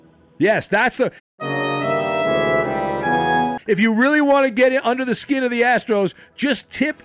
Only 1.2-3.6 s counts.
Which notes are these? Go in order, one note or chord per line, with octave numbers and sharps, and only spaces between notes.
C#3 F#3 A#3 D4 D#5
G2 D#3 G3 A#3 E5
D2 C3 E3 G#3 C#4
C#2 C3 D#3 G3
E2 C#3 F#3 B3 G#5